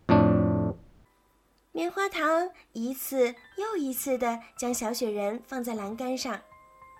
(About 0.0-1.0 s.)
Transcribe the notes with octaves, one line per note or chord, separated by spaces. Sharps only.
F2 A2 A3 D4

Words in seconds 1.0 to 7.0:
：“棉花糖一次又一次的将小雪人放在栏杆上，